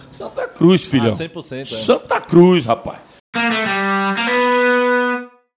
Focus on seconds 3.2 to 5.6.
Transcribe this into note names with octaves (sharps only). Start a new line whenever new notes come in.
A#3
A3
G3
A#3
B3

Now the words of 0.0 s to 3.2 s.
Santa Cruz, filhão. Ah, 100%, é. Santa Cruz, rapaz.